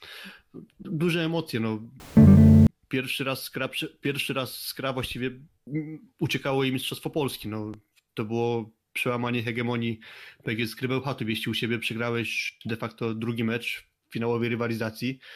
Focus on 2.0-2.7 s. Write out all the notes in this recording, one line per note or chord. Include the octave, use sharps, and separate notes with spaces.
F#2 D3 A3
G3
A3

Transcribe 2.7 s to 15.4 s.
pierwszy raz Skra, pierwszy raz Skra właściwie uciekało jej Mistrzostwo Polski, no to było przełamanie hegemonii PGS Krybełchatu. Jeśli u siebie przegrałeś de facto drugi mecz w finałowej rywalizacji,